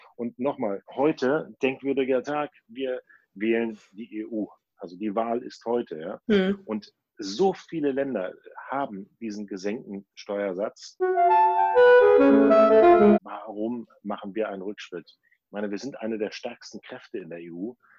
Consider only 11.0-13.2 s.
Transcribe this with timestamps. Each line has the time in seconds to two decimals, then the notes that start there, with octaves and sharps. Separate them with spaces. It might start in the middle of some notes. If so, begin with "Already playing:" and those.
11.01 F#4
11.16 F5
11.29 A5
11.57 G5
11.75 B4
12.01 G#4
12.19 C#4
12.31 A3
12.50 E5
12.70 A4
12.82 F4
12.99 G#3